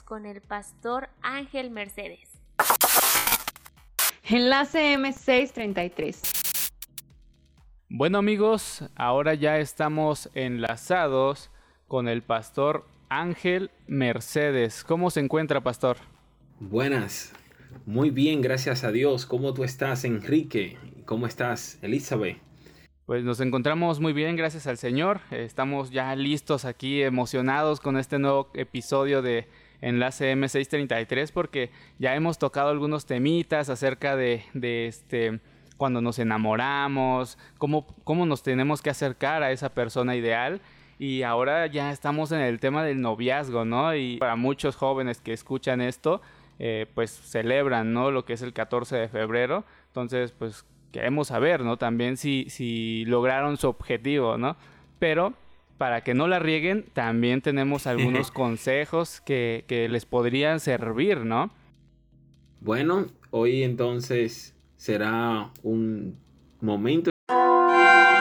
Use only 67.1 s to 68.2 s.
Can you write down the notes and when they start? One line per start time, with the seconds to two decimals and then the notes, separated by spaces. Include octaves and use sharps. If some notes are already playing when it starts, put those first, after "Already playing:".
67.29 B3 F4 C#5 B5
67.71 F5 G5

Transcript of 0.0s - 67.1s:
con el pastor Ángel Mercedes. Enlace M633. Bueno amigos, ahora ya estamos enlazados con el pastor Ángel Mercedes. ¿Cómo se encuentra, pastor? Buenas, muy bien, gracias a Dios. ¿Cómo tú estás, Enrique? ¿Cómo estás, Elizabeth? Pues nos encontramos muy bien, gracias al Señor. Estamos ya listos aquí, emocionados con este nuevo episodio de enlace M633 porque ya hemos tocado algunos temitas acerca de, este cuando nos enamoramos, cómo, cómo nos tenemos que acercar a esa persona ideal. Y ahora ya estamos en el tema del noviazgo, ¿no? Y para muchos jóvenes que escuchan esto, eh, pues celebran, ¿no? Lo que es el 14 de febrero. Entonces, pues queremos saber, ¿no? También si, si lograron su objetivo, ¿no? Pero para que no la rieguen, también tenemos algunos consejos que, les podrían servir, ¿no? Bueno, hoy entonces será un momento